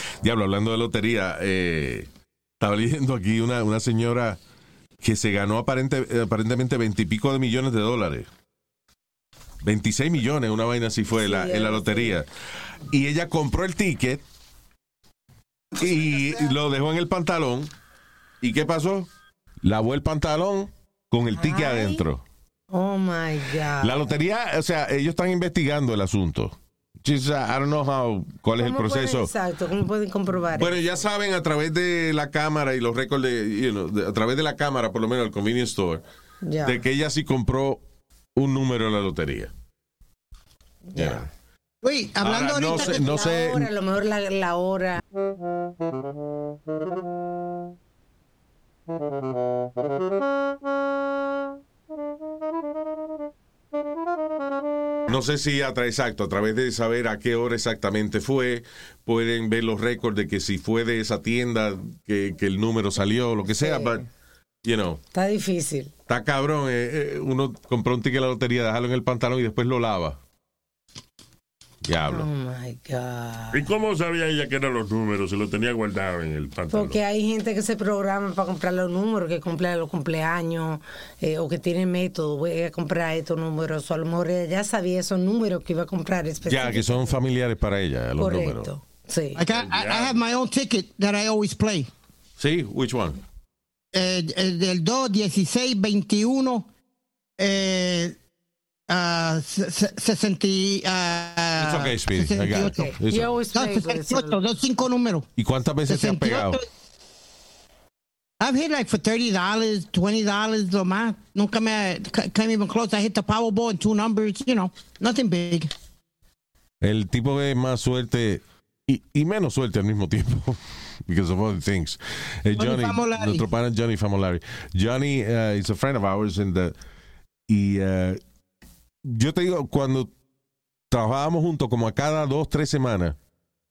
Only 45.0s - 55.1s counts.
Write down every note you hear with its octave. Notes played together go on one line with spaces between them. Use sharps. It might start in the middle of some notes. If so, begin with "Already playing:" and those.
G3
F3
E3
C3
C#3
D3
D#3
D#3
F#3
F3
F#3
F3
E3
D3
C#3
C3
B2
B2
D3
C#3
F#3
G3
C#4
C#4
D#4
D4
D#4
D#4
E4
D4
D#4
D#4
D#4
D#4
D4
D4
D4
E4
F4
D#4
D#4
C#4
C#4
D4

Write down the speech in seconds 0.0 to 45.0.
Diablo, hablando de lotería, eh, estaba leyendo aquí una, una señora que se ganó aparente, aparentemente veintipico de millones de dólares. 26 millones, una vaina así fue Sí, la, en la lotería. Y ella compró el ticket y lo dejó en el pantalón. ¿Y qué pasó? Lavó el pantalón con el ticket Ay. adentro. Oh my God. La lotería, o sea, ellos están investigando el asunto. Just, uh, I don't know how, cuál es el ¿Cómo pueden- proceso. exacto, ¿cómo pueden comprobar? Bueno, ya saben a través de la cámara y los récords de, you know, de- a través de la cámara, por lo menos el convenience store, de que ella sí compró un número en la lotería. Ya. Hablando Ahora, no sé- de- no La sé- hora, a lo mejor la, la hora.